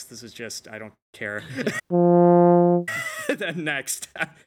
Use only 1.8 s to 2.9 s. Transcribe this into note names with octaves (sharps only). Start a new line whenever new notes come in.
F3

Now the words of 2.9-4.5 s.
then next.